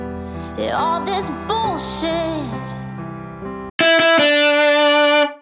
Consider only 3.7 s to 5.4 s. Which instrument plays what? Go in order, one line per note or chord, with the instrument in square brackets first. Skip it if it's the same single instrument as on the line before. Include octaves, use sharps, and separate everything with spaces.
[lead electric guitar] E4
E4
D4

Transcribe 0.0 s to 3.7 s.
All this bullshit.